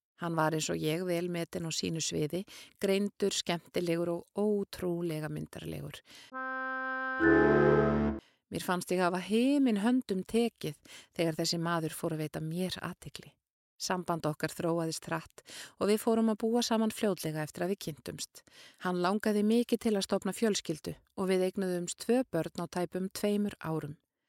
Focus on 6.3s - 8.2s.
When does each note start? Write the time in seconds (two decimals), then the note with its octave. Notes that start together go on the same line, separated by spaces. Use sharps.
6.34 C4
7.20 D2 E4 G#4 F#6 A6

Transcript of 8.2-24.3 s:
Mér fannst ég að hafa heiminn höndum tekið þegar þessi maður fór að veita mér aðtikli. Samband okkar þróaðist hratt og við fórum að búa saman fljóðlega eftir að við kynntumst. Hann langaði mikið til að stopna fjölskyldu og við eignuðumst tvö börn á tæpum tveimur árum.